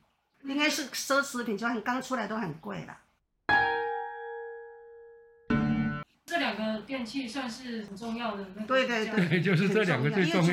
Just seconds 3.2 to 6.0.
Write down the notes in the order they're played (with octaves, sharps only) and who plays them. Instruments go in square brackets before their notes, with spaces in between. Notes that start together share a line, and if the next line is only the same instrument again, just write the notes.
[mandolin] A#4 G5 G#5 [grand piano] G#6
[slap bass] F#1 A3 A#3 [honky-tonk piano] D3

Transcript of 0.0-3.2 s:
应该是奢侈品，就很刚出来都很贵了。